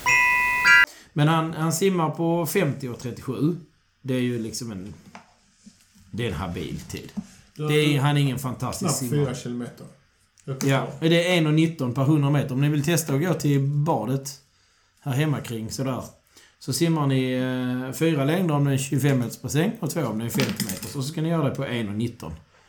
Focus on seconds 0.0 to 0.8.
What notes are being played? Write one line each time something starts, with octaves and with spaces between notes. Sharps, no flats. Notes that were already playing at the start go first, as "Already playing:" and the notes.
B5 B6 C7 D#7 E7
F6 G6 G#6 B6 D7 F7